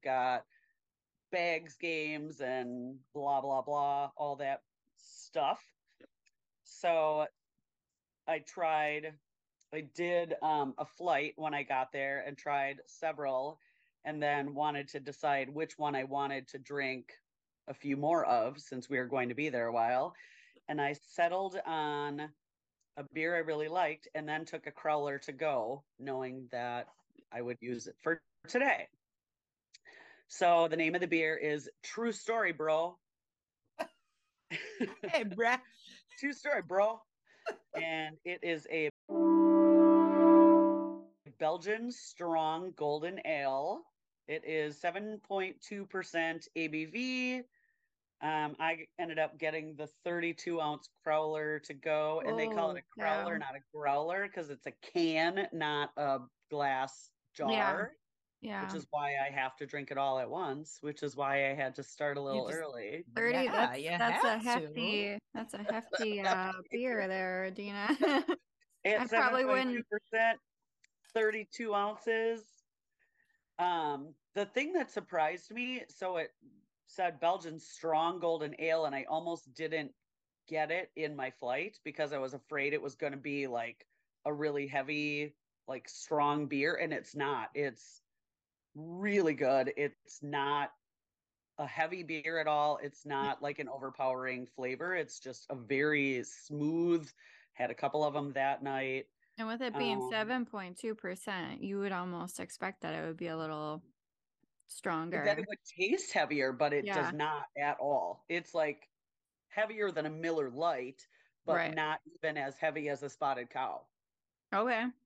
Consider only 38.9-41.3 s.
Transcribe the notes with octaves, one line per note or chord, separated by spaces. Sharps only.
G3 D4 E4